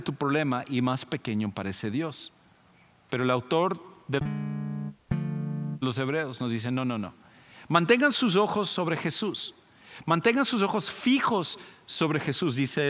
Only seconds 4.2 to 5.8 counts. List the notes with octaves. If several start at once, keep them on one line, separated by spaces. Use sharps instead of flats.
D3 G#3
D3 F3 A3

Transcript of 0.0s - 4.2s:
tu problema y más pequeño parece Dios. Pero el autor de